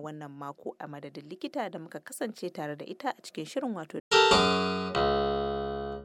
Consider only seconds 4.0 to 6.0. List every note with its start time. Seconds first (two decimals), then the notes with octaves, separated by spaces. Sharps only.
4.12 G4 A4 A#4
4.31 F#2 C#4 G#4 D6
4.95 C#2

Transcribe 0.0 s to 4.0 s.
wannan mako a madadin likita da muka kasance tare da ita a cikin shirin wato